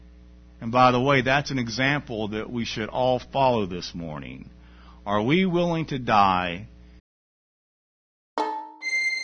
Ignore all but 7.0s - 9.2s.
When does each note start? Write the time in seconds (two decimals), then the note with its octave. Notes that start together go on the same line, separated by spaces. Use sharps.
8.38 D#4 A4
8.84 C7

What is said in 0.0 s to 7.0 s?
And by the way, that's an example that we should all follow this morning. Are we willing to die